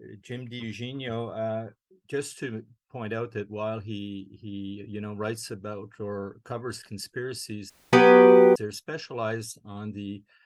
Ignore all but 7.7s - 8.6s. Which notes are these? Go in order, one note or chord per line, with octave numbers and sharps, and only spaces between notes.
F#3 B3 G4 B4